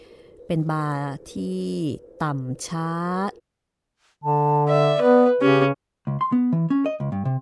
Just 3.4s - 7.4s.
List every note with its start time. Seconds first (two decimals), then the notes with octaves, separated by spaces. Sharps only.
4.24 D3 A5
4.68 D5 E5
5.01 B3 B4
5.41 C#3 C#4 G4
6.07 C#2
6.21 C6
6.32 B3
6.53 E3
6.70 C#4
6.86 D#5
7.00 C#2
7.12 G2
7.25 C3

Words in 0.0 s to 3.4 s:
เป็นบาร์ที่ต่ำช้า